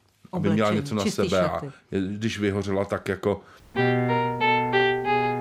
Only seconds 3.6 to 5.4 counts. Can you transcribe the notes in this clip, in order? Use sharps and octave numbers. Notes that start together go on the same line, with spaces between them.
B2 G4
A#4
B2 A4
G4
B2 G#4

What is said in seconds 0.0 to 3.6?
aby měla něco na sebe a šaty. když vyhořela tak jako